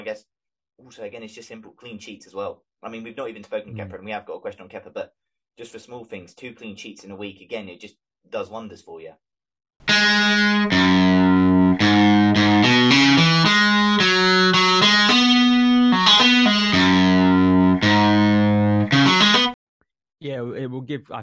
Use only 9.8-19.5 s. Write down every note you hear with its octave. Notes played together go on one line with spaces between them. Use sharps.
G#3
F#2
G#2
G#2
B2
C#3
E3
G#3
F#3
F#3
G#3
B3
F#3
G#3
B3
G#3
F#2
G#2
C#3
F#3
G#3
B3